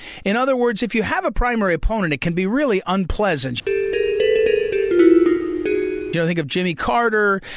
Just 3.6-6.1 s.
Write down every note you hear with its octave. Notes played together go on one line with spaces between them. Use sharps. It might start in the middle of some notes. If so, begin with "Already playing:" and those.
G4 A4
G#4 A#4
A4 B4
A4
G#4 A#4
G4 A4
F4
E4 F#4
D#4 F4
F#4 G#4